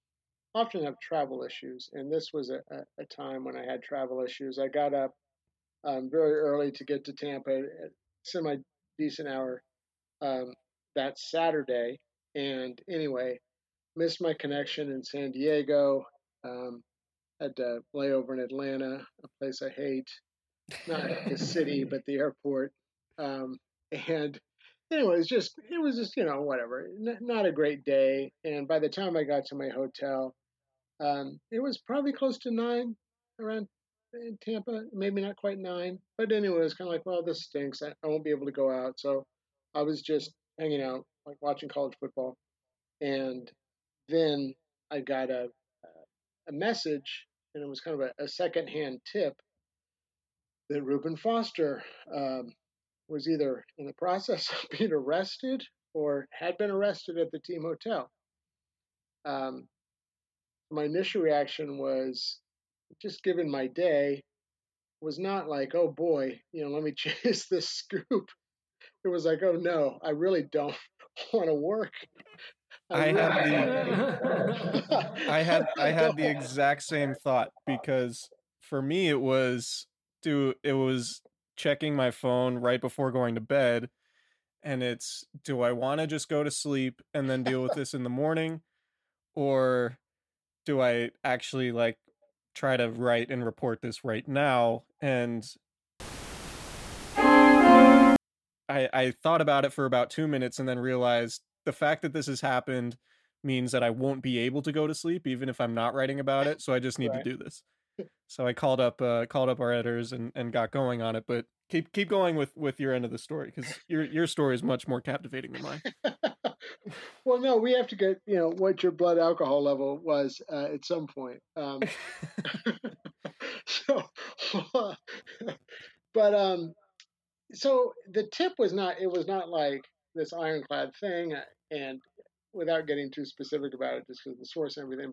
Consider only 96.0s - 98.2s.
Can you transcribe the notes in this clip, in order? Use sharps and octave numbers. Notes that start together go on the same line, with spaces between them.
C4 D4 G#4
A#3 C4 C#4 F4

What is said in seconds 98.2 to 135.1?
I I thought about it for about 2 minutes and then realized the fact that this has happened means that I won't be able to go to sleep even if I'm not writing about it. So I just need right. to do this. So I called up uh, called up our editors and, and got going on it. But keep keep going with with your end of the story because your your story is much more captivating than mine. well, no, we have to get you know what your blood alcohol level was uh, at some point. Um, so, but um, so the tip was not it was not like this ironclad thing, and without getting too specific about it, just because the source and everything.